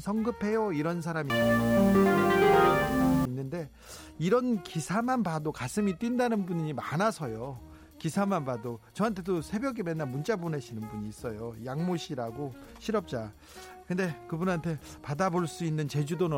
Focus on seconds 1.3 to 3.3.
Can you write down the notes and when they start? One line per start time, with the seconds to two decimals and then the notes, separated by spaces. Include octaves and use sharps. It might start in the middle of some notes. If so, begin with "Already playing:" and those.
Already playing: A#2 D5
1.42 A#1
1.59 A#2
1.77 G3
1.94 G2 G4
2.06 F4
2.12 G#1
2.17 G4
2.29 F3 G4
2.42 G#4
2.47 G#1
2.53 A#4
2.65 D2 D5
2.82 C4
3.01 F3